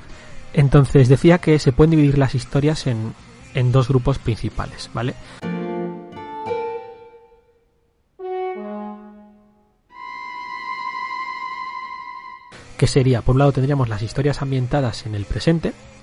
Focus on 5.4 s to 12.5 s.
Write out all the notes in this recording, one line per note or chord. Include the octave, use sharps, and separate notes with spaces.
F3 A3 A#3 C4 D4 F4
D4 A4
A#4 B4 G5 A5
F#4
G#3
B5 C6